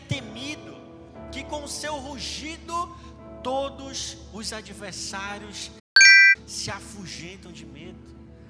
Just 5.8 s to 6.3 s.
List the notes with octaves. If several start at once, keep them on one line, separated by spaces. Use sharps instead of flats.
G6 B6 D7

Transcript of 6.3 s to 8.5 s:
se afugentam de medo.